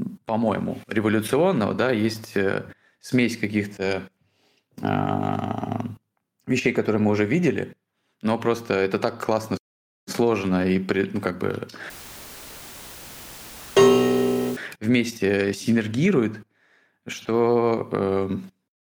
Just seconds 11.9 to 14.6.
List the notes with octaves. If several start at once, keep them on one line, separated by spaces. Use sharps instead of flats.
B1 G4 A#5 C6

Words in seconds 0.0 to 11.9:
по-моему, революционного, да, есть э, смесь каких-то а, вещей, которые мы уже видели, но просто это так классно сложено и ну, как бы